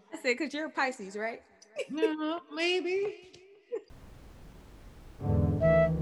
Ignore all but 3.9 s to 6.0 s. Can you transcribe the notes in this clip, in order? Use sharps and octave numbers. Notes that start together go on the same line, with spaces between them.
E2 G#2 D3
D2 D#3 E3 E5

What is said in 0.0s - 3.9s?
I said, because you're a Pisces, right? Yeah, maybe.